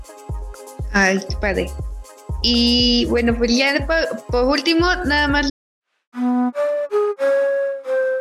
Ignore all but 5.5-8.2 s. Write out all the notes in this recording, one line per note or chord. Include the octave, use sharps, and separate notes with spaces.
B3
D5
G#4
C#5
C5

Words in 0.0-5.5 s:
Ay, padre. Y bueno, pues ya por, último, nada más